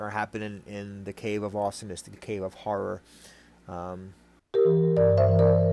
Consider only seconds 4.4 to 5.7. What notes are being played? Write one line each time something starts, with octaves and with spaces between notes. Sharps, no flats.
G4 A#4
E3
G2 A#4 D5
C5 E5
E3
A#4 D5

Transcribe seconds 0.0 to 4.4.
are happening in the cave of awesomeness, the cave of horror. Um,